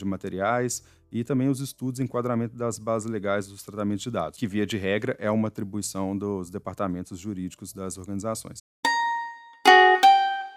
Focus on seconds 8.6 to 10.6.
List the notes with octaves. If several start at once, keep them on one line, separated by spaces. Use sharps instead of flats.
A#5
F#4 G#4
G5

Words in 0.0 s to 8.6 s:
materiais, e também os estudos e enquadramento das bases legais dos tratamentos de dados, que, via de regra, é uma atribuição dos departamentos jurídicos das organizações.